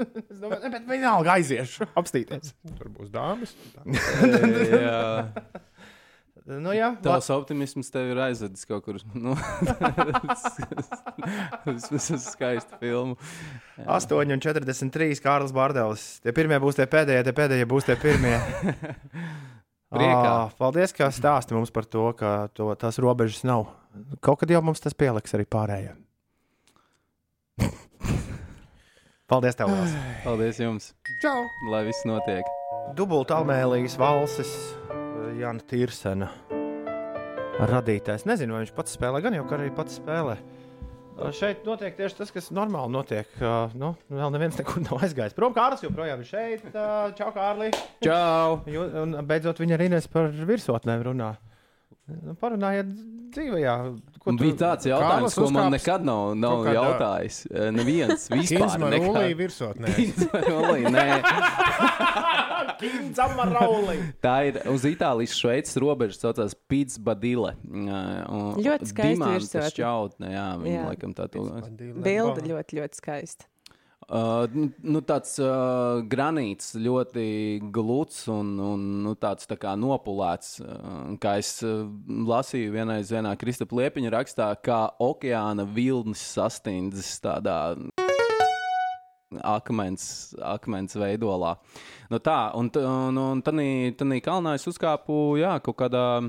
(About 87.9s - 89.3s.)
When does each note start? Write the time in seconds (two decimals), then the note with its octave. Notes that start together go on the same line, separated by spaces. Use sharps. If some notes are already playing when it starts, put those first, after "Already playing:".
87.98 F#4
88.09 C#5
88.19 A#4
88.30 A4
88.40 F#5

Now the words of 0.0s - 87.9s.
es domāju, ne, bet vienalga aiziešu, apstīties. Tur būs dāmas. jā. Nu, jā, Tavs optimisms tev ir aizvedis kaut kur. Nu, Vismaz uz skaistu filmu. 8,43 Kārlis Bārdelis. Tie pirmie būs tie pēdējie, tie pēdējie būs tie pirmie. Priekā. Ā, paldies, ka stāsti mums par to, ka to, tās robežas nav. Kaut kad jau mums tas pieliks arī pārējiem. paldies, tev! Lielas. Paldies jums! Čau! Lai viss notiek! Dubultā Almēlijas valsts, Jānis Tirsena. Radītājs. Nezinu, vai viņš pats spēlē, gan jau kā arī pats spēlē. Ā, Šeit notiek tieši tas, kas normāli notiek. Nu, vēl neviens nekur nav aizgājis. Prom, Kārlis joprojām ir šeit. Ā, Čau, Kārli! Čau! Un beidzot, viņa arī nes par virsotnēm runā. Nu, Parunājiet dzīvē, ko Un bija tāds jautājums, ko man nekad nav, nav kādā- jautājis. Eh, Neviens vispār. Nekad. Virsotnē. Ulī, nē. Tā ir uz Itālijas Šveices robežas, saucās Pits Badile. Ļoti skaista virsotne. šķautne, jā, viņa Jā. laikam tā to. Bilde ļoti, ļoti skaista. Uh, nu- nu, tāds uh, granīts, ļoti gluds un, un nu, tāds tā kā nopulēts. Uh, kā es uh, lasīju vienreiz vienā Kristapa Liepiņa rakstā, kā okeāna vilnis sastindzis tādā